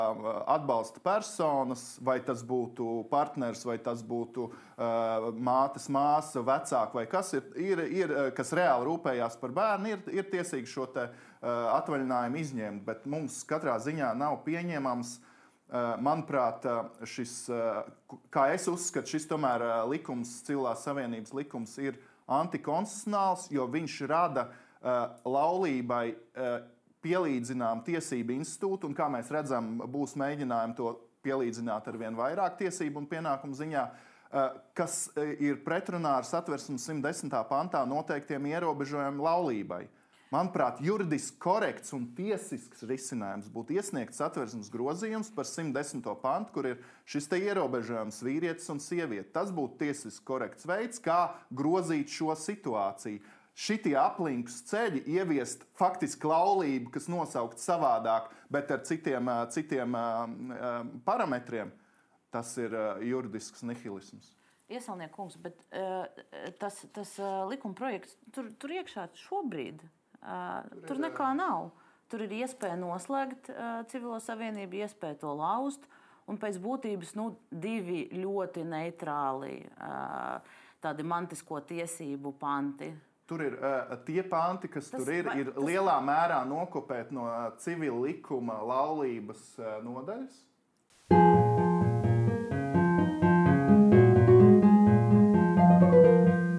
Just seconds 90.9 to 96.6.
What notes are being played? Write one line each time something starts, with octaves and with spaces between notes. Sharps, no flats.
F3 G#4
A#2
F3
A#2
A#2
A#3
C#3
F3
D#4
F3
C#3
G#3
A#2 F#4
A#2
F#4
G#3
G#3 G#4
A#2
G#3
F3
F3 F5
D#5
F3 C#5
B4
F3 A#4
F3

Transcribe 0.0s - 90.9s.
uh, atbalsta personas, vai tas būtu partners, vai tas būtu uh, mātes māsa, vecāka vai kas ir, ir, ir, uh, kas reāli rūpējās par bērnu, ir, ir tiesīgi šo te, uh, atvaļinājumu izņemt. Bet mums katrā ziņā nav pieņemams Manuprāt, šis, kā es uzskatu, šis tomēr likums, civilās savienības likums, ir antikonstitucionāls, jo viņš rada laulībai pielīdzinām tiesību institūtu, un kā mēs redzam, būs mēģinājumi to pielīdzināt ar vien vairāk tiesību un pienākumu ziņā, kas ir pretrunā ar satversmes 110. pantā noteiktiem ierobežojumiem laulībai. Manuprāt, juridiski korekts un tiesisks risinājums būtu iesniegts satversmes grozījums par 110. pantu, kur ir šis ierobežojums vīrietis un sieviete. Tas būtu tiesiski korekts veids, kā grozīt šo situāciju. Šitie aplinkus ceļi ieviest faktiski laulību, kas nosaukt savādāk, bet ar citiem, citiem parametriem, tas ir juridisks nihilisms. Iesaulnieks kungs, bet tas, tas likuma projekts tur, tur iekšā šobrīd Tur, tur nekā nav. Tur ir iespēja noslēgt civilo savienību, iespēja to laust. Un pēc būtības nu, divi ļoti neitrāli tādi mantisko tiesību panti. Tur ir uh, tie panti, kas tas, tur ir, vai, ir tas... lielā mērā nokopēti no uh, civila likuma laulības uh, nodaļas.